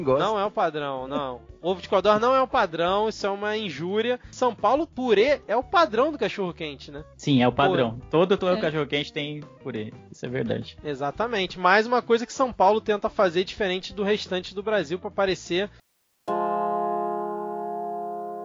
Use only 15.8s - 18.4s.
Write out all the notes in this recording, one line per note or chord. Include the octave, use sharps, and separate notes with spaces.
F3 G#3 A5